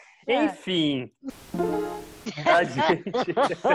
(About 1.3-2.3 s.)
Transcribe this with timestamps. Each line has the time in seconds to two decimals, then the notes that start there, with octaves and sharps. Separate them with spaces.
1.54 F3
1.58 F4
1.63 A4
1.68 D#4
1.73 G#4